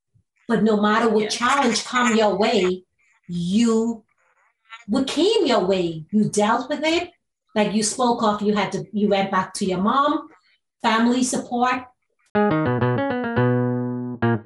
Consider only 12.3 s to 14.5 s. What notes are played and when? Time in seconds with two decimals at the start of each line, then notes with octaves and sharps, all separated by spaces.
12.35 G#3 G#4
12.51 D#3 D#4
12.66 B2 B3
12.81 B2 B3
12.98 C#4
13.10 B3
13.24 A#3
13.36 B2 B3
14.22 A#2 A#3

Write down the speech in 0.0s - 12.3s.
But no matter what challenge come your way, you what came your way, you dealt with it like you spoke of, you had to, you went back to your mom, family support.